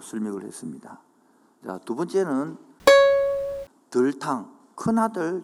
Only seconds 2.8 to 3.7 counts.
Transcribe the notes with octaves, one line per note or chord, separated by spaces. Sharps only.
C#5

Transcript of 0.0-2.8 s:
설명을 했습니다. 자, 두 번째는